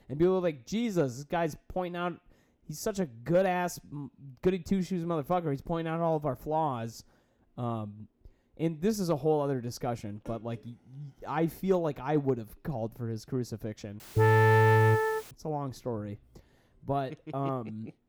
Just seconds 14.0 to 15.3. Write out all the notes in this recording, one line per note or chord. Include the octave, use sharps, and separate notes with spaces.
A2 A4